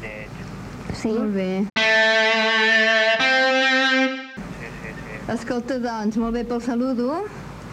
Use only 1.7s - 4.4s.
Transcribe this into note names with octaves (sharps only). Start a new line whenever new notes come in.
A3
C4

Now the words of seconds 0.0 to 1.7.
lleig. Sí? Molt bé.